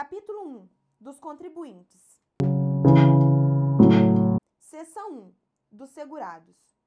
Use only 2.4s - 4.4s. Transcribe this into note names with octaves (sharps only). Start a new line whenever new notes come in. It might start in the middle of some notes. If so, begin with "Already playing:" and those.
Already playing: C#3 F#3
C#3 E3
A2 F#3